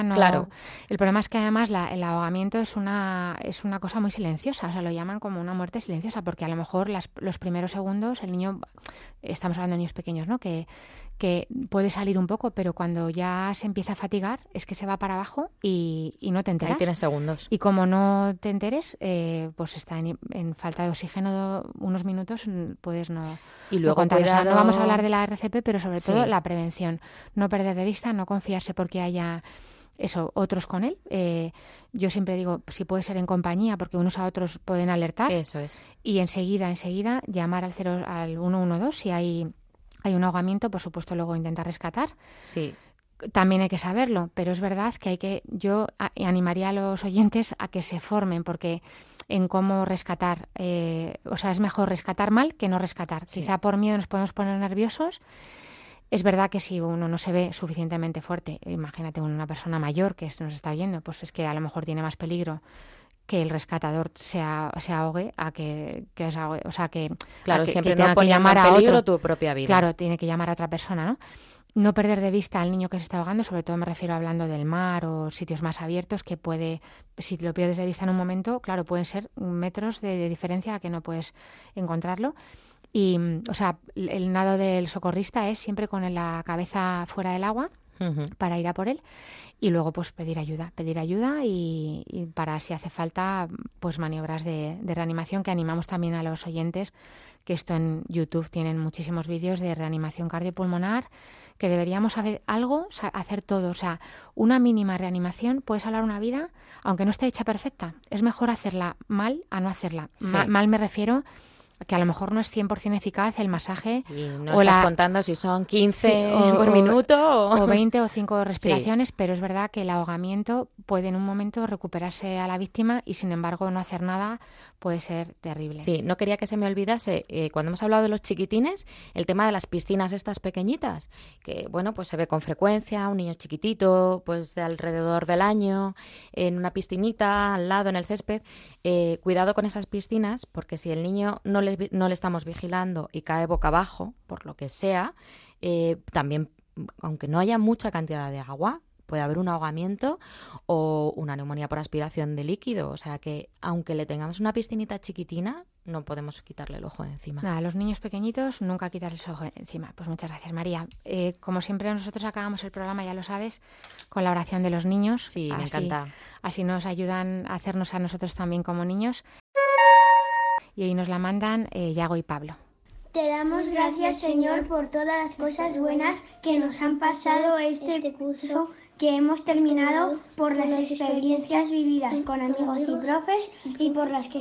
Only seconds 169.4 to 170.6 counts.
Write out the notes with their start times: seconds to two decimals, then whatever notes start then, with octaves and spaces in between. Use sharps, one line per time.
169.57 C#5
169.67 C#5
169.78 A#5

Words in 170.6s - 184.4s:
y hoy nos la mandan eh, Yago y Pablo. Te damos gracias, Señor, por todas las cosas buenas que nos han pasado este curso que hemos terminado, por las experiencias vividas con amigos y profes y por las que